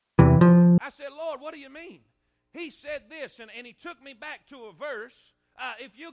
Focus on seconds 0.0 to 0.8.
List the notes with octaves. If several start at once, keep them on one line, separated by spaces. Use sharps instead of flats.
E2 C3 E3
F3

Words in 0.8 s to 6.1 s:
I said, Lord, what do you mean? He said this, and, and he took me back to a verse uh, if you'll